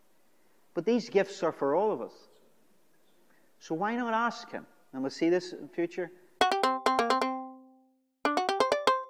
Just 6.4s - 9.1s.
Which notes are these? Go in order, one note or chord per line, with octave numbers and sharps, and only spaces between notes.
F#4
G4
C4
C4
A#3
C4
C4
D4
F#4
G4
C5
D5
C5